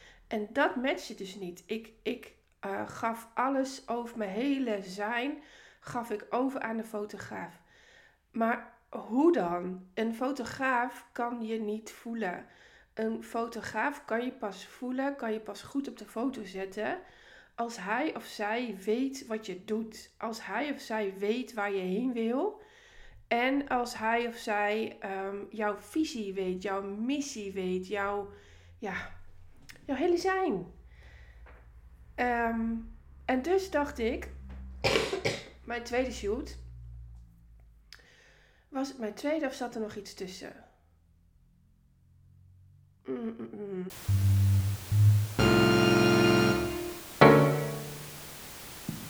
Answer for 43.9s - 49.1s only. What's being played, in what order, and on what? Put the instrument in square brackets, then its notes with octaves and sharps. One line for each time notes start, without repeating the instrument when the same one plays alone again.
[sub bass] G2
G#2
[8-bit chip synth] C2 A2 F6 [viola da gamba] D#4 F4
[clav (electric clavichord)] D2 F#3 C#4 A4 A#4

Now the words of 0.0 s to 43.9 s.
En dat matchte dus niet. Ik, ik uh, gaf alles over mijn hele zijn, gaf ik over aan de fotograaf. Maar hoe dan? Een fotograaf kan je niet voelen. Een fotograaf kan je pas voelen, kan je pas goed op de foto zetten als hij of zij weet wat je doet. Als hij of zij weet waar je heen wil. En als hij of zij um, jouw visie weet, jouw missie weet, jouw, ja, jouw hele zijn. Um, en dus dacht ik, mijn tweede shoot, was het mijn tweede of zat er nog iets tussen? Mm, mm, mm.